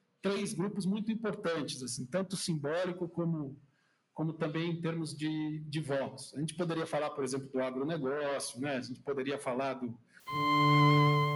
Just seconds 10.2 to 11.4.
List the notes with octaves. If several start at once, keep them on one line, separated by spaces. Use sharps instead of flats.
D3 C6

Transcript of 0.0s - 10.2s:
três grupos muito importantes, assim, tanto simbólico como, como também em termos de, de votos. A gente poderia falar, por exemplo, do agronegócio, né? a gente poderia falar do,